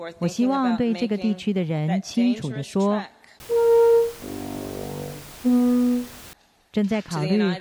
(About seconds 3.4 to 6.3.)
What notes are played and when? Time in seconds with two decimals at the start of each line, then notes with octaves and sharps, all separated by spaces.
3.50 A#4
4.21 G1
5.45 B3